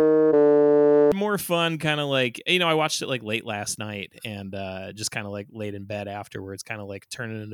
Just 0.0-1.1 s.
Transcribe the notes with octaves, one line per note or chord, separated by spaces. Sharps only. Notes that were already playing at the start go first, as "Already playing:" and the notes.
Already playing: D#3
D3